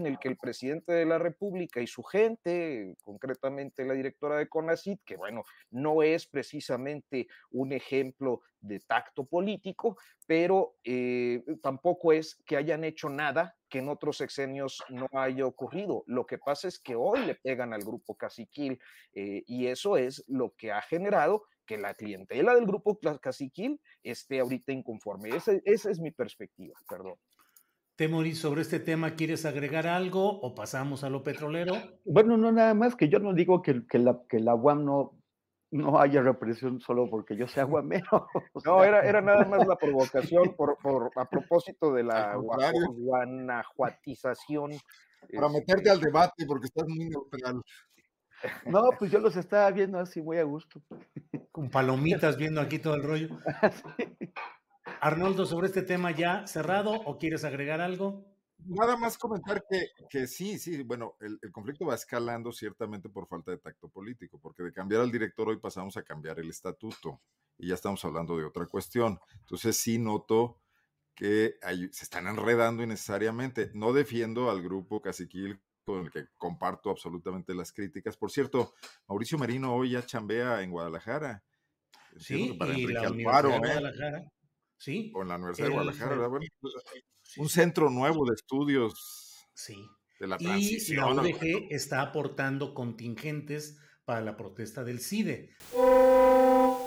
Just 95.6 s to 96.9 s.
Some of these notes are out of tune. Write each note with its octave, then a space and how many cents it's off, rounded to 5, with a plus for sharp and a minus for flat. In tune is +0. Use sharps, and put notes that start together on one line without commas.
C4 -15 B4 +0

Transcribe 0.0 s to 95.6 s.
el que el presidente de la República y su gente, concretamente la directora de CONACIT, que bueno, no es precisamente un ejemplo de tacto político, pero eh, tampoco es que hayan hecho nada que en otros sexenios no haya ocurrido. Lo que pasa es que hoy le pegan al grupo caciquil eh, y eso es lo que ha generado que la clientela del grupo caciquil esté ahorita inconforme. Esa, esa es mi perspectiva, perdón. Temoris, sobre este tema, ¿quieres agregar algo o pasamos a lo petrolero? Bueno, no, nada más que yo no digo que, que, la, que la UAM no, no haya represión solo porque yo sea guamero. No, era, era nada más la provocación por, por, a propósito de la guanajuatización. Para meterte al debate porque estás muy neutral. No, pues yo los estaba viendo así muy a gusto. Con palomitas viendo aquí todo el rollo. Arnoldo, sobre este tema ya cerrado o quieres agregar algo? Nada más comentar que, que sí, sí, bueno, el, el, conflicto va escalando ciertamente por falta de tacto político, porque de cambiar al director hoy pasamos a cambiar el estatuto y ya estamos hablando de otra cuestión. Entonces sí noto que hay, se están enredando innecesariamente. No defiendo al grupo Caciquil con el que comparto absolutamente las críticas. Por cierto, Mauricio Merino hoy ya chambea en Guadalajara. Sí, para y la Universidad de Guadalajara. ¿eh? Sí. O en la Universidad el, de Guadalajara. Bueno, pues, sí, un centro nuevo de estudios. Sí. De la transición. Y la UDG está aportando contingentes para la protesta del CIDE.